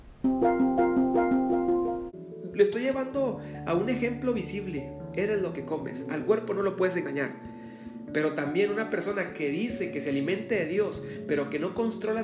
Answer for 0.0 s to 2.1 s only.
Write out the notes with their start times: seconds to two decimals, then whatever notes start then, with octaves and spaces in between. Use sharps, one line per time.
0.24 C4
0.42 F4 A#4 F5
0.60 C4
0.78 F4 A#4 F5
0.97 C4
1.14 F4 A#4 F5
1.31 C4
1.50 F4 A#4 F5
1.68 F4
1.85 A#4 F5